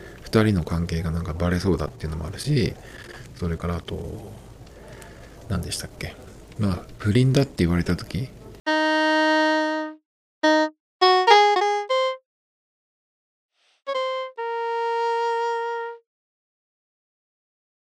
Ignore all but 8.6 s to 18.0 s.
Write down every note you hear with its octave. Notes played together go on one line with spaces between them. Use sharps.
D#4
D#4
F#4
A#4
G#4
F#4
G#4
C5
C#5
C5
A#4